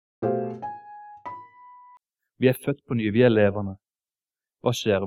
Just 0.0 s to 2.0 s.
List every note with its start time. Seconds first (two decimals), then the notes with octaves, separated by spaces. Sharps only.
0.22 B2 A3 G4 G#4 C5 F5
0.62 G#5
1.26 B5